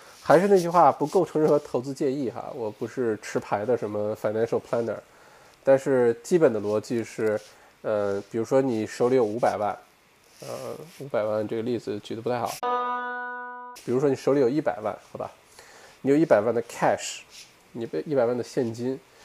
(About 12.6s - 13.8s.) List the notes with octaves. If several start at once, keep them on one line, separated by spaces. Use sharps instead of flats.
B3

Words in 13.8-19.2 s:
比如说你手里有一百万，好吧，你有一百万的 cash，你被一百万的现金，